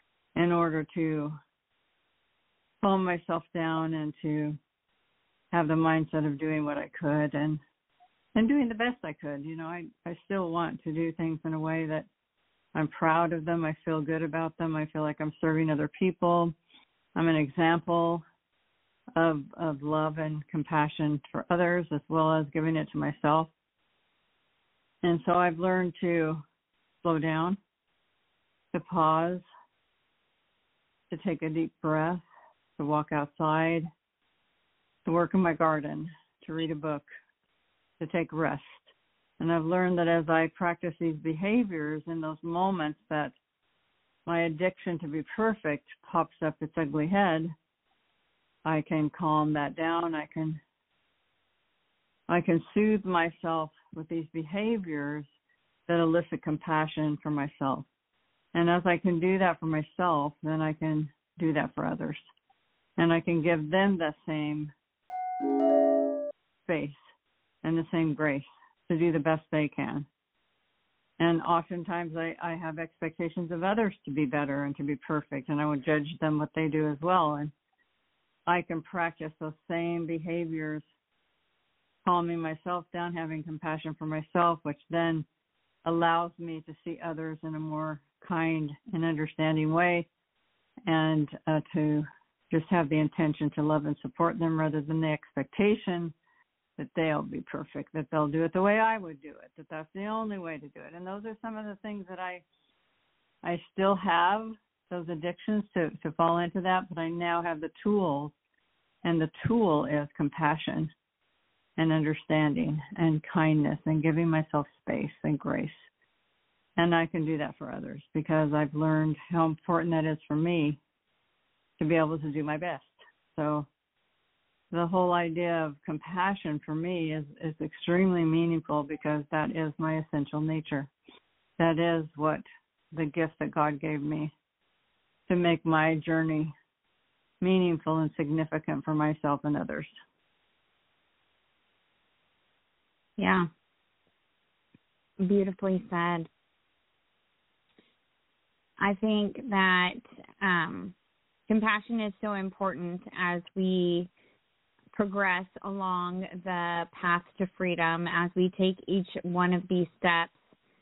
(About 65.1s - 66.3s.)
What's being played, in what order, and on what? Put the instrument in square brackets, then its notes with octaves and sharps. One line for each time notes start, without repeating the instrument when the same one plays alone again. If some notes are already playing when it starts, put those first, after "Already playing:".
Already playing: [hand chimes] F#5
C#4 E4 G#4
F#5
E5
D5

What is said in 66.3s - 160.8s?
space and the same grace to do the best they can. And oftentimes I, I have expectations of others to be better and to be perfect, and I would judge them what they do as well. And I can practice those same behaviors, calming myself down, having compassion for myself, which then allows me to see others in a more kind and understanding way and uh, to just have the intention to love and support them rather than the expectation that they'll be perfect, that they'll do it the way I would do it, that that's the only way to do it. And those are some of the things that I I still have those addictions to to fall into that, but I now have the tools and the tool is compassion and understanding and kindness and giving myself space and grace. And I can do that for others because I've learned how important that is for me to be able to do my best. So the whole idea of compassion for me is, is extremely meaningful because that is my essential nature. That is what the gift that God gave me to make my journey meaningful and significant for myself and others. Yeah. Beautifully said. I think that um, compassion is so important as we progress along the path to freedom as we take each one of these steps